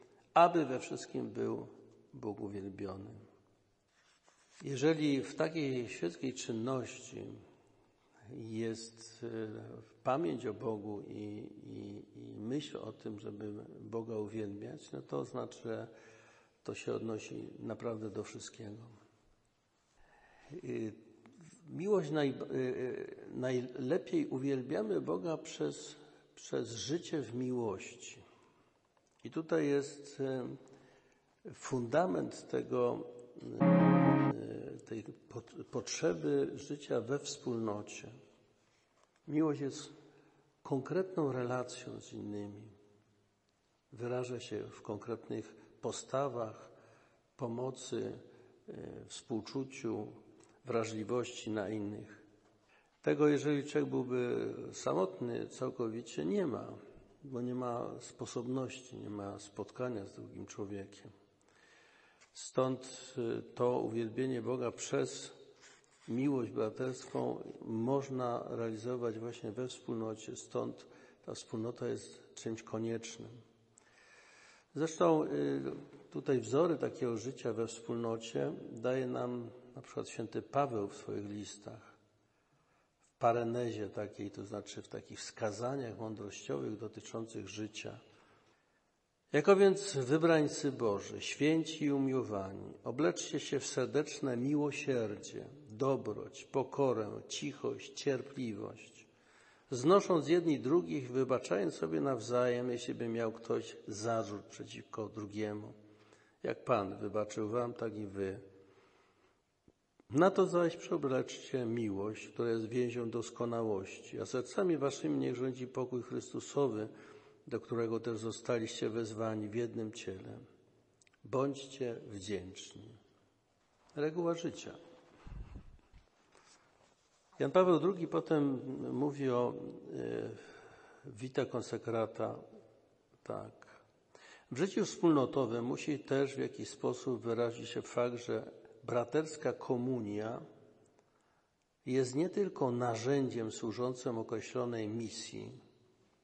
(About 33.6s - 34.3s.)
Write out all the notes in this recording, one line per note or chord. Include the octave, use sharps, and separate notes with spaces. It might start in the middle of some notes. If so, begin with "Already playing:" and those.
Already playing: C#3 F3 G#3 C4 C#4 D#4
D#4
D#4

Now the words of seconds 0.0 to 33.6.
aby we wszystkim był Bóg uwielbiony. Jeżeli w takiej świeckiej czynności jest e, pamięć o Bogu i, i, i, myśl o tym, żeby Boga uwielbiać, no to znaczy, że to się odnosi naprawdę do wszystkiego. Miłość naj, e, najlepiej uwielbiamy Boga przez, przez życie w miłości. I tutaj jest e, fundament tego,